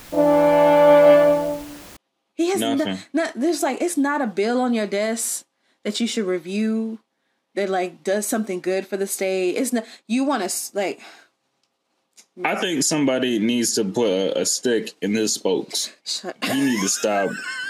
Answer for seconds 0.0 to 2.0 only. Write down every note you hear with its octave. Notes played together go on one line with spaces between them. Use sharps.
E3 D4